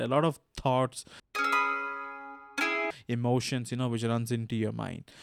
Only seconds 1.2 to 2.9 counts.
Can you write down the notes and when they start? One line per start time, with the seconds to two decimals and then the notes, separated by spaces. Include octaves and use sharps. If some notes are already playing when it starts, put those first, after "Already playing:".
1.35 C#4 G#4 D#6
1.44 E6
1.52 B5 D#6
2.58 C#4
2.61 E4 G#4